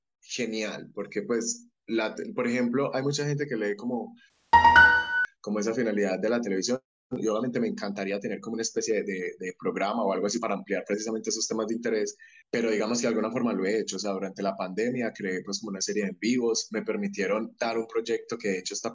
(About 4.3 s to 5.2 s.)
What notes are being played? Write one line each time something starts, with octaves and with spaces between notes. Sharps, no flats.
A#5
A#5
F#6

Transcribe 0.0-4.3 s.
genial, porque pues por ejemplo, hay mucha gente que lee como,